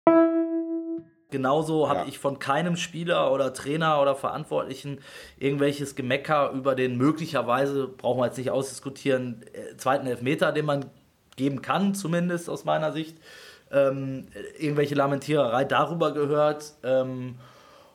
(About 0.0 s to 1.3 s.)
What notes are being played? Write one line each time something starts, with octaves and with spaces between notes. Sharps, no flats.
E4